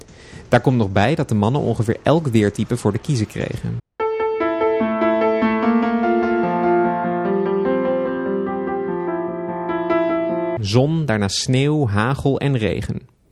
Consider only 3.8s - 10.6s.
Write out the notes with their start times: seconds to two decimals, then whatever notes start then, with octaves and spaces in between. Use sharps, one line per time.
4.00 A4
4.20 A4
4.40 E4
4.61 A4
4.80 A3
5.01 E4
5.21 A4
5.42 A3
5.62 A#3
5.82 A#3
6.03 F4
6.23 F4
6.43 F3
6.63 F4
6.84 F3
7.04 F3
7.25 G3
7.45 G3
7.65 C4
7.85 C4
8.06 C4
8.26 G3
8.46 G4
8.67 G4
8.88 F3
9.07 E4
9.28 F3
9.48 F3
9.69 E4
9.90 E4
10.09 E4
10.29 F3